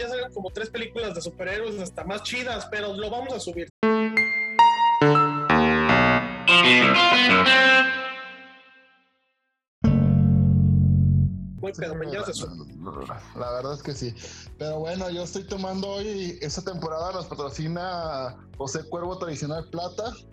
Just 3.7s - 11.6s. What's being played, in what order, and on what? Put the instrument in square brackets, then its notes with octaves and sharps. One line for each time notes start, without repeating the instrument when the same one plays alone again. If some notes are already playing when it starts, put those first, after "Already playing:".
[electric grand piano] A3
C7
A#5
D3
E6
D#2
B1
[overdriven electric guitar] F3
B2
C2
F4
B3
F#2
C4
[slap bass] F#1 A3